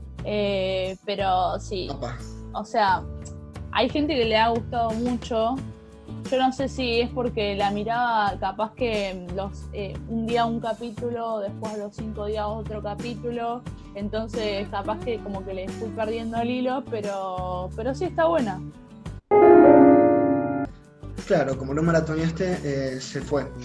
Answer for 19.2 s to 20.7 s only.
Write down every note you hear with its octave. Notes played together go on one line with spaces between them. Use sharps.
G#4
F4
D#4
D4